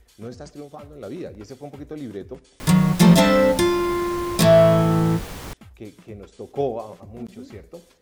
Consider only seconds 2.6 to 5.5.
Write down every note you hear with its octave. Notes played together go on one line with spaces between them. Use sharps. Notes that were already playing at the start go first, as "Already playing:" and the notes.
D#3 F#3
E3 F3 G3 A3 A#3
G3 C4 D4 A4 C5 E5
F4
A2 E3 A3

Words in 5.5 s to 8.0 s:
que, que nos tocó a, a muchos, ¿cierto?